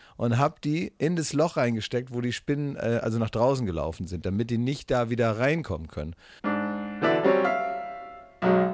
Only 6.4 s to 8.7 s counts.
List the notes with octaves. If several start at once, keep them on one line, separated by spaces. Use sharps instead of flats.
G#2 D4
B2 D3 E3 D5 E5
F#3 G3 C4 C#4 C#5
E5 F5
B1 F#2 F#3 G#3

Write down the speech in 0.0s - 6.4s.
und habe die in das Loch reingesteckt, wo die Spinnen äh, also nach draußen gelaufen sind, damit die nicht da wieder reinkommen können.